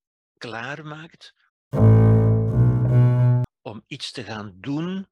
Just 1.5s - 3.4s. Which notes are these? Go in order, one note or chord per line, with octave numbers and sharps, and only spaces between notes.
A1
B1
B2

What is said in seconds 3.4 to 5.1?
om iets te gaan doen